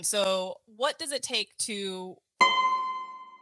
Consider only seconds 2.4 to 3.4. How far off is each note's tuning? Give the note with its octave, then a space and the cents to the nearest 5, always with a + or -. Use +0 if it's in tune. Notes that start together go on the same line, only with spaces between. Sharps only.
C6 -20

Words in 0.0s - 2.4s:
So what does it take to